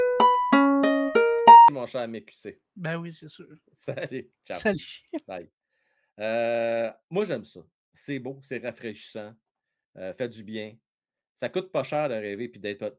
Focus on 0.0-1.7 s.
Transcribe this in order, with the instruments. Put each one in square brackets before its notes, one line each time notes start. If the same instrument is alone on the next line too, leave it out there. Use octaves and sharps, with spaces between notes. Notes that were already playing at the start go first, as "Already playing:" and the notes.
Already playing: [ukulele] B4
B5
C#4
D#5
A#4
A#5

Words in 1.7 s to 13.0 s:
mon cher Mick QC. Ben oui, c'est sûr. Salut. Ciao. Salut. Bye. Euh, moi, j'aime ça. C'est beau, c'est rafraîchissant. Euh, fait du bien. Ça coûte pas cher de rêver et d'être